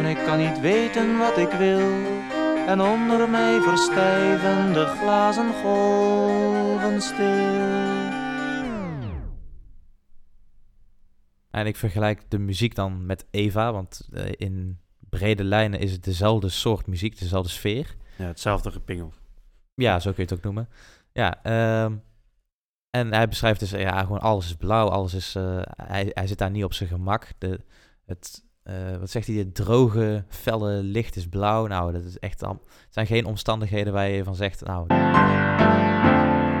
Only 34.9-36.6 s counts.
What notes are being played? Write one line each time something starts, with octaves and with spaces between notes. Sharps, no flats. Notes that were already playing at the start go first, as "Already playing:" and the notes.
Already playing: G2 D3 F3 A3 C4
G1 G2 D3 C6
G2 F3 A3
F2 D3 F3 A3 C4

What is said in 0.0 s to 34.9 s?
Ik kan niet weten wat ik wil. En onder mij verstijven de glazen golven stil. En ik vergelijk de muziek dan met Eva, want eh, in brede lijnen is het dezelfde soort muziek, dezelfde sfeer. Ja, hetzelfde gepingel. Ja, zo kun je het ook noemen. Ja, ehm, en hij beschrijft dus, ja, gewoon alles is blauw, alles is, eh, hij, hij zit daar niet op zijn gemak. De, het, eh, wat zegt hij, het droge, felle licht is blauw. Nou, dat is echt, het zijn geen omstandigheden waar je van zegt, nou,